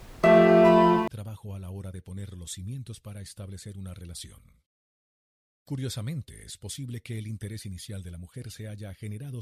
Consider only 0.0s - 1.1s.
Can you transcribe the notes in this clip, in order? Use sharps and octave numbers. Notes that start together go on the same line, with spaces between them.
F3 A3 G4 E5
B5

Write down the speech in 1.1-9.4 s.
trabajo a la hora de poner los cimientos para establecer una relación. Curiosamente, es posible que el interés inicial de la mujer se haya generado